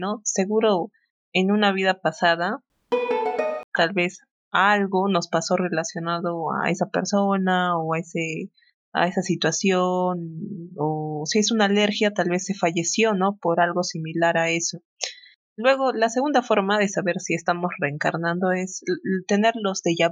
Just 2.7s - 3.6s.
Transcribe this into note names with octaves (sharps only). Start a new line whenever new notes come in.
B4
A4
F#5
D#5